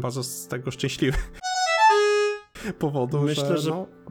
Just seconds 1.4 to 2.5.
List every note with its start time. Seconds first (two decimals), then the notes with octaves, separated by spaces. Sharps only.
1.43 F#5
1.55 F#5
1.66 E5
1.78 A5
1.90 G#4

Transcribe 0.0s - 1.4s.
bardzo z tego szczęśliwy